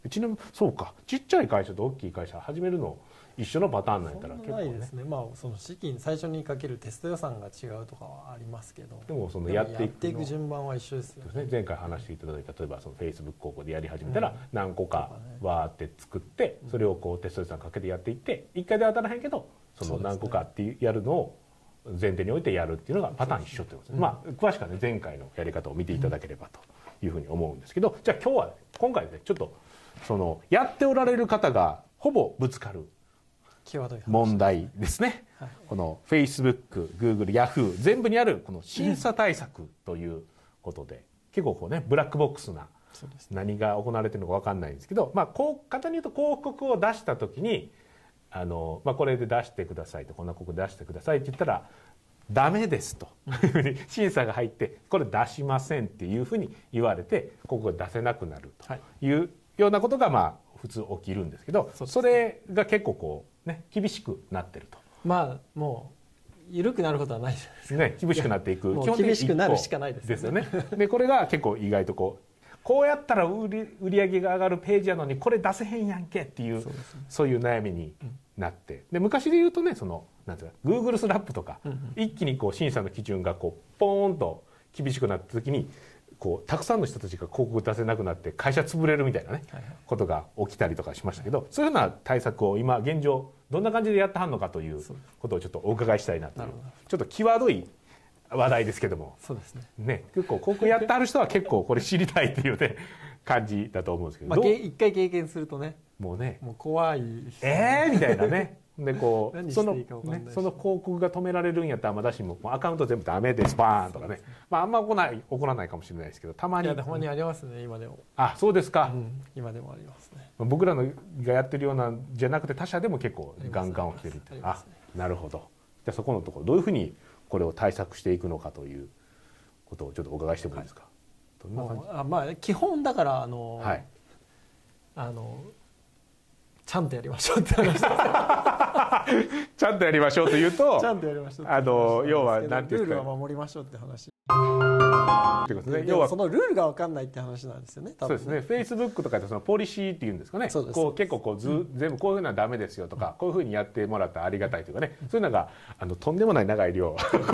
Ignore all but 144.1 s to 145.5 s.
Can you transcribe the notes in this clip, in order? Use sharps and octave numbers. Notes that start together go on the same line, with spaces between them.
C3 C6 D#6
F6
D6 F6
C6 D#6
G#5 C6
G#5 C6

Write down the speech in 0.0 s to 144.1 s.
ちなみにそうか。ちっちゃい会社と大きい会社始めるの一緒のパターンなんやったら結構ね。なないですね。まあその資金最初にかけるテスト予算が違うとかはありますけど。でもそのやっていく順番は一緒ですよね。ね、前回話していただいた例えばそのフェイスブック広告でやり始めたら何個かわーって作ってそれをこうテスト予算かけてやっていって1回で当たらへんけどその何個かっていうやるのを 前提に置いてやるっていうのがパターン一緒ということですね、まあ詳しくはね前回のやり方を見ていただければというふうに思うんですけどじゃあ今日はね今回ねちょっとそのやっておられる方がほぼぶつかる問題ですね、はい。この Facebook、Google、Yahoo 全部にあるこの審査対策という ことで、結構こうねブラックボックスな何が行われてるのか分かんないんですけど、まあ、こう簡単に言うと広告を出した時にあの、まあ、これで出してくださいとこんな広告出してくださいって言ったらダメですと。審査が入ってこれ出しませんっていうふうに言われて広告が出せなくなると。はい。いうようなことがまあ普通起きるんですけどそれが結構こうね厳しくなってると。まあもう緩くなることはないじゃないですかね、厳しくなっていく。もう基本的に厳しくなるしかないですよね。でこれが結構意外とこうこうやったら売り売り上げが上がるページやのにこれ出せへんやんけっていうそうね。そういう悩みになって。で昔で言うとねそのなんていうか Google スラップとか、うんうん。一気にこう審査の基準がこうポーンと厳しくなった時にこうたくさんの人たちが広告出せなくなって会社潰れるみたいなね、はいはい。ことが起きたりとかしましたけどそういうような対策を今現状どんな感じでやってはんのかということをちょっとお伺いしたいなというちょっと際どい話題ですけども。そうですね。ね結構広告やってはる人は結構これ知りたいっていうね感じだと思うんですけど、まあ一回経験するとねもうね。もう怖いえーみたいなねでこう何その,、ね、その広告が止められるんやったらまだしもアカウント全部ダメですバーンとかね。まああんま起こらない起こらないかもしれないですけどたまに。いやでほんまにありますね今でも、あそうですか、うん、今でもありますね。僕らのがやってるようなんじゃなくて他社でも結構ガンガン起きてるってあね。なるほど。じゃあそこのところどういうふうにこれを対策していくのかということをちょっとお伺いしてもいいですか、どんな感もうあまあ基本だからあの、じはい。あのちゃんとやりましょうって話ですちゃんとやりましょうというとちゃんとやりましょうあの話要はなんていうかルールは守りましょうって話。